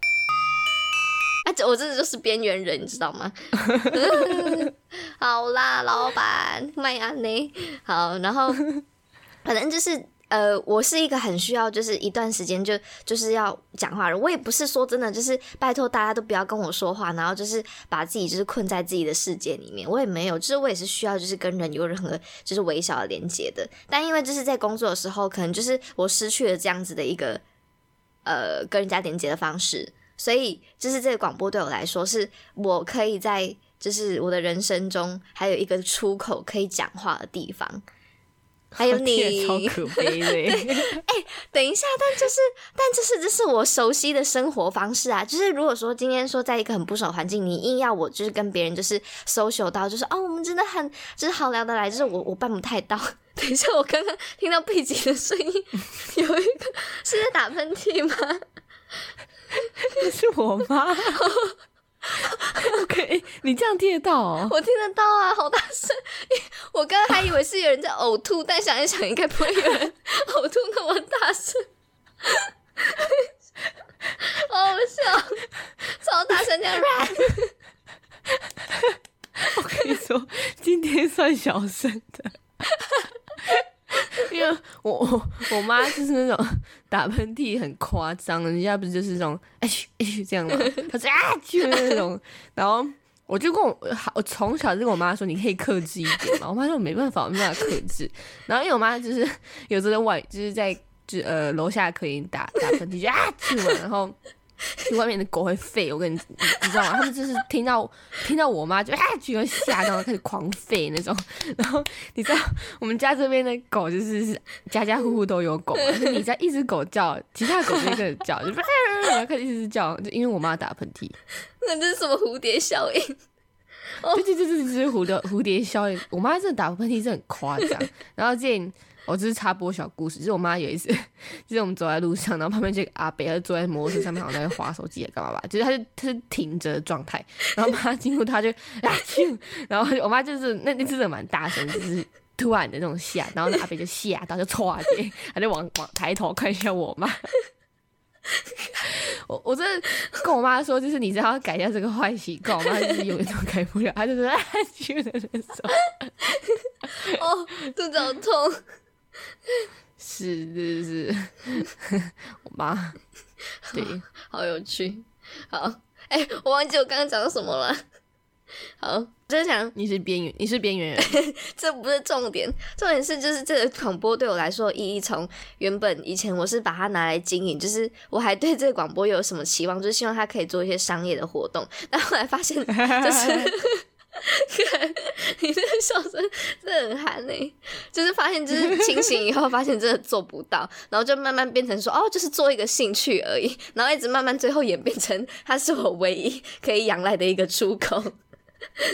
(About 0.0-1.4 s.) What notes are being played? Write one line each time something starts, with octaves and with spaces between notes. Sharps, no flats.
D7
D#6
F#7
E7
D#7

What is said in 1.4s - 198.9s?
我真的就是边缘人，你知道吗？好啦，老板，麦安呢？好，然后反正就是，呃，我是一个很需要，就是一段时间就就是要讲话人。我也不是说真的，就是拜托大家都不要跟我说话，然后就是把自己就是困在自己的世界里面。我也没有，就是我也是需要，就是跟人有任何就是微小的连接的。但因为就是在工作的时候，可能就是我失去了这样子的一个。呃，跟人家连接的方式，所以就是这个广播对我来说，是我可以在就是我的人生中还有一个出口可以讲话的地方。还有你，超可悲的。哎，等一下，但就是，但就是这是我熟悉的生活方式啊。就是如果说今天说在一个很不爽环境，你硬要我就是跟别人就是 social 到，就是哦，我们真的很就是好聊得来，就是我我办不太到。等一下，我刚刚听到背景的声音，有一个是在打喷嚏吗？是我吗 OK，你这样听得到哦？我听得到啊，好大声！我刚刚还以为是有人在呕吐，但想一想，应该不会有人呕吐那么大声。好好笑，超大声这样。我跟你说，今天算小声的。因为我我我妈就是那种打喷嚏很夸张，人家不就是那种哎哎这样吗？她说啊就那种，然后我就跟我我从小就跟我妈说，你可以克制一点嘛。我妈说我没办法，没办法克制。然后因为我妈就是有时候外就是在就呃楼下可以打打喷嚏就啊去嘛，然后。外面的狗会吠，我跟你你知道吗？他们就是听到听到我妈就啊，就会吓到开始狂吠那种。然后你知道我们家这边的狗就是家家户户都有狗，就你在一只狗叫，其他狗就开始叫，就然后开始一直叫，就因为我妈打喷嚏。那这是什么蝴蝶效应？对对对对，就是蝴蝶蝴蝶效应。我妈真的打喷嚏是很夸张。然后这我只是插播小故事，就是我妈有一次，就是我们走在路上，然后旁边这个阿伯他坐在摩托车上面，好像在划手机，干嘛吧？就是他就他是停着状态，然后妈经过他就啊啾，然后我妈就是那那真的蛮大声，就是突然的那种吓，然后阿伯就吓到就唰的，他就往往抬头看一下我妈。我我真的跟我妈说，就是你知道改一下这个坏习惯，我妈就是永远都改不了，她就是安静的那种。哦，肚子好痛。是是是，我妈。对，好有趣。好，哎，我忘记我刚刚讲到什么了。好。就是想你是边缘，你是边缘人，这不是重点，重点是就是这个广播对我来说意义，从原本以前我是把它拿来经营，就是我还对这个广播有什么期望，就是希望它可以做一些商业的活动，但后来发现就是，你这个笑声真的很憨嘞，就是发现就是清醒以后发现真的做不到，然后就慢慢变成说哦，就是做一个兴趣而已，然后一直慢慢最后演变成它是我唯一可以仰赖的一个出口。